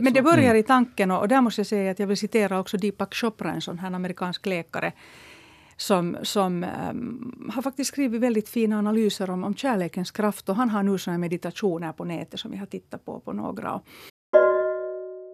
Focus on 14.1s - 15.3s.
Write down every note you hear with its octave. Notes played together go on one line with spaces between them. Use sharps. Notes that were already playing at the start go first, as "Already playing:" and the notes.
F#4 B4 D5 D#5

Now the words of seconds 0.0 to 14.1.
men det börjar mm. i tanken och, och där måste jag säga att jag vill citera också Deepak Chopra, en sån här amerikansk läkare som, som um, har faktiskt skrivit väldigt fina analyser om, om kärlekens kraft. Och han har nu såna meditationer på nätet som vi har tittat på, på några.